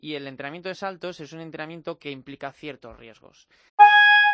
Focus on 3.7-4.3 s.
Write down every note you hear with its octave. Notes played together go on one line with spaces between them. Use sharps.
G#5